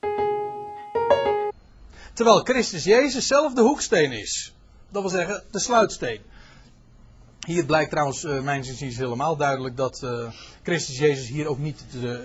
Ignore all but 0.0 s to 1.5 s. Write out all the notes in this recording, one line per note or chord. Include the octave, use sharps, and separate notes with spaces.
G#4
G#4
A#4
C#5
G#4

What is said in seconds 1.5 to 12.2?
Terwijl Christus Jezus zelf de hoeksteen is. Dat wil zeggen, de sluitsteen. Hier blijkt trouwens, uh, mijn inziens helemaal duidelijk, dat uh, Christus Jezus hier ook niet,